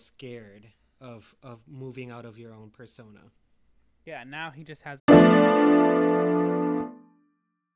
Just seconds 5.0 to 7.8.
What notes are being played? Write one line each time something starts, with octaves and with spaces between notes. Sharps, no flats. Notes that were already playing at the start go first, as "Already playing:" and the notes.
F3 A3 B3 D4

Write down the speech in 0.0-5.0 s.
scared of of moving out of your own persona. yeah. Now he just has